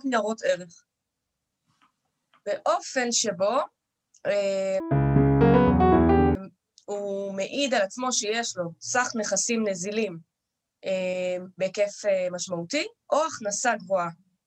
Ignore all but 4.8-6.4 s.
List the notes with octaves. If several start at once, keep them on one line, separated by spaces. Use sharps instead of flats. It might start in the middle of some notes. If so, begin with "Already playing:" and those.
Already playing: E4
C#2
C#3
F#3 A#3
B3
E2
F#4
E2 E4
G4
D3